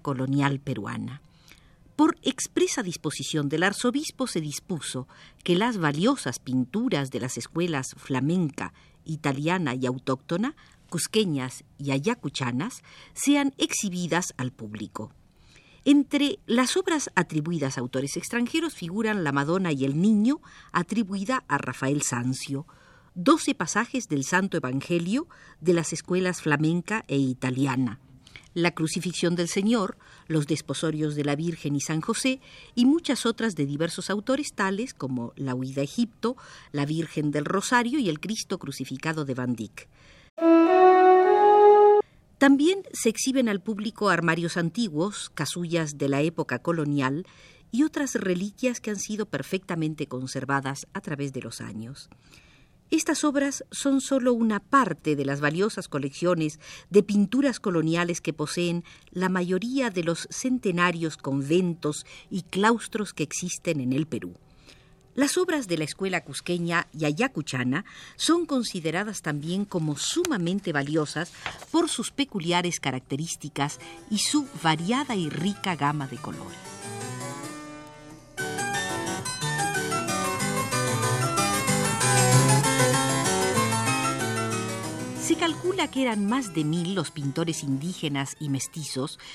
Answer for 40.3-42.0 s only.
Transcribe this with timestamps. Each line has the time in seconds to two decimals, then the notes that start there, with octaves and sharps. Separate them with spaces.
40.41 E4
40.69 F#4
41.26 G#4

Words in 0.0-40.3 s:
colonial peruana. Por expresa disposición del arzobispo se dispuso que las valiosas pinturas de las escuelas flamenca italiana y autóctona, cusqueñas y ayacuchanas, sean exhibidas al público. Entre las obras atribuidas a autores extranjeros figuran La Madonna y el Niño, atribuida a Rafael Sanzio, doce pasajes del Santo Evangelio de las escuelas flamenca e italiana, la crucifixión del Señor, los desposorios de la Virgen y San José y muchas otras de diversos autores tales como La huida a Egipto, La Virgen del Rosario y el Cristo crucificado de Van Dyck.